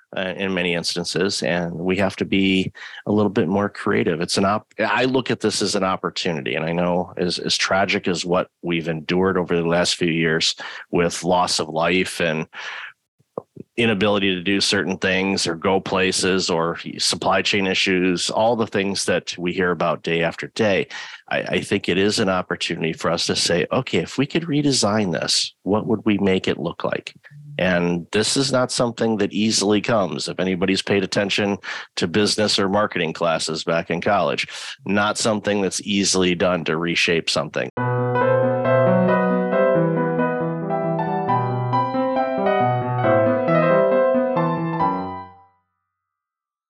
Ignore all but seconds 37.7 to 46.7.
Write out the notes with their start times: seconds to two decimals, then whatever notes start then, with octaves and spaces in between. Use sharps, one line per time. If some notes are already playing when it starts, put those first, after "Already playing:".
37.77 B2 B4
37.98 B3
38.15 B4
38.21 B2 A4 C5
38.43 B3
38.65 B2 C5 E5
38.86 F#3
39.08 F#3 B4 D#5
39.30 B3
39.52 G3 C5 E5
39.74 E3 B4
39.97 B3 B4
40.18 B3 B4 D#5
40.40 E3
40.62 G3
40.70 E5 G5
40.84 E3
40.99 F#5 A5
41.07 G3
41.28 B2 G5 B5
41.50 B2
41.72 C4 G5 B5
41.94 C4
42.16 C4 E5 G5
42.38 G3
42.46 D#5 F#5
42.60 B2
42.82 B2
42.98 F#5
43.04 A2 C5 E5
43.26 B3
43.48 E3 E5
43.55 D#5
43.62 C5 E5
43.70 G3
43.91 B3 C5 E5
44.14 B3
44.36 E3 A5 C6
44.57 E3
44.73 A5
44.80 F#2 G5 B5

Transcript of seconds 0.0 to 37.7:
uh, in many instances. And we have to be a little bit more creative. It's an op, I look at this as an opportunity. And I know as, as tragic as what we've endured over the last few years with loss of life and inability to do certain things or go places or supply chain issues, all the things that we hear about day after day. I, I, think it is an opportunity for us to say, okay, if we could redesign this, what would we make it look like? And this is not something that easily comes. If anybody's paid attention to business or marketing classes back in college, not something that's easily done to reshape something.